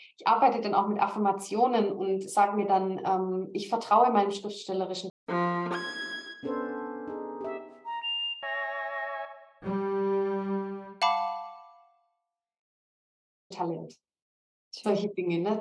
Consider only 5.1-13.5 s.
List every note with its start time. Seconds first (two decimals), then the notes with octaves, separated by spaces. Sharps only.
5.27 F3
5.72 G#6
6.43 B3 C#4 D4 A4 B4 C5
7.07 D#4 G#4
7.41 G4 E5
7.85 A#5
8.03 F7
8.43 C#5 E5 G#5 A#6
9.64 G3
11.02 F5 F#5 A5 B5 D6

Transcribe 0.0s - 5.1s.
ich arbeite dann auch mit Affirmationen und sage mir dann, ähm, ich vertraue meinem schriftstellerischen